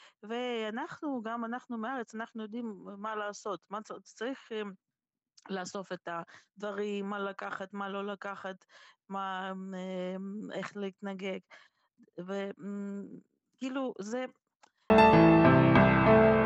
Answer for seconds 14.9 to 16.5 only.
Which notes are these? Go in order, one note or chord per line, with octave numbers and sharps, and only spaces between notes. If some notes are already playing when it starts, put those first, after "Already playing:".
Already playing: C2 A3
A5
E3
C3
C2
A3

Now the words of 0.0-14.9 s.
ואנחנו, גם אנחנו מארץ, אנחנו יודעים מה לעשות, מה צריך לאסוף את הדברים, מה לקחת, מה לא לקחת, מה, איך להתנגג, וכאילו זה,